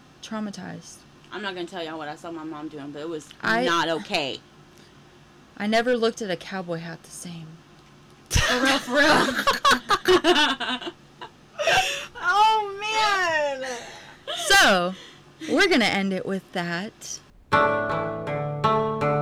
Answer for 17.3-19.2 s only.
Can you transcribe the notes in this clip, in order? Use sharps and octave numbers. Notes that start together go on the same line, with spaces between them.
A2 A3 D4
E3 A3
D3
A3
D3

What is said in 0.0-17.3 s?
traumatized I'm not gonna tell y'all what I saw my mom doing, but it was I- not okay. I never looked at a cowboy hat the same for real for real Oh, man. So, we're gonna end it with that.